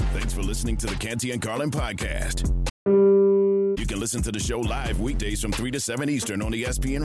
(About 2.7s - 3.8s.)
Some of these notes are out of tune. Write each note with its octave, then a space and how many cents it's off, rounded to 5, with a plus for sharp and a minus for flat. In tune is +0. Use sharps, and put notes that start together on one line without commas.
G3 +10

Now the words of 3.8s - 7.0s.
You can listen to the show live weekdays from 3 to 7 Eastern on ESPN